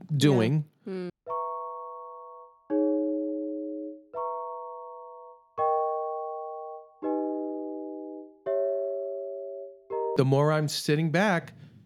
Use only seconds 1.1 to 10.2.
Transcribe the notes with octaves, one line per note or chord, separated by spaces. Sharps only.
B4 E5 A#5 C#6
D#4 G#4 C#5
B4 E5 A#5 C#6
A#4 D#5 G5 C#6
D#4 G4 B4 D#5 G#5
G4 C#5 E5
G4 A#4 D#5 A#5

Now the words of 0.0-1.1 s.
doing, hmm.